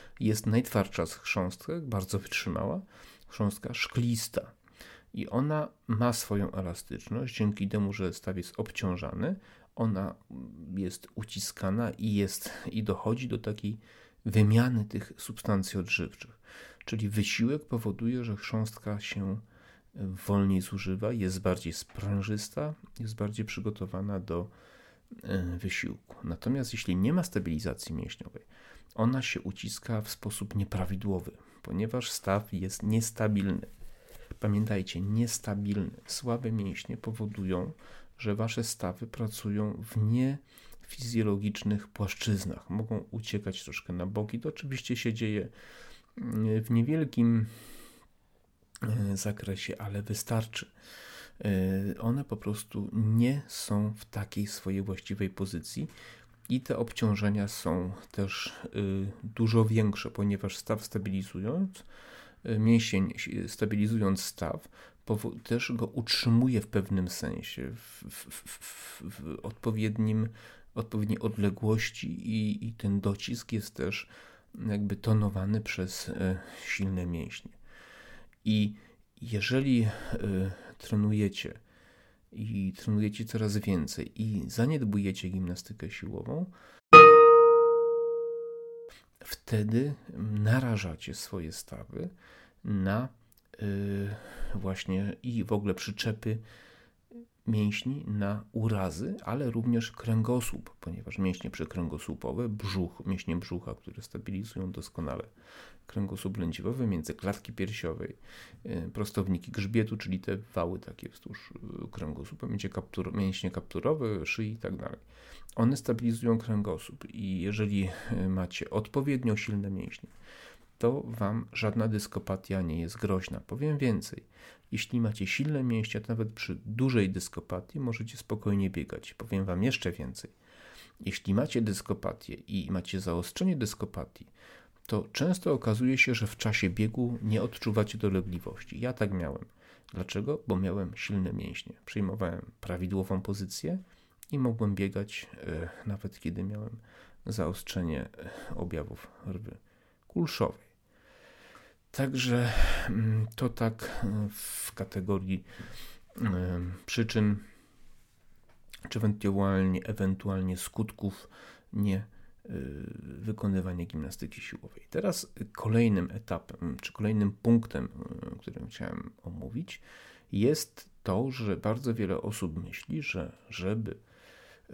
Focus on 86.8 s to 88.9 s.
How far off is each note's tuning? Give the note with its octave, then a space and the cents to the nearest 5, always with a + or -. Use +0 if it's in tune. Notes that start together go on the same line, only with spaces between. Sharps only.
A#4 +0 D#6 +0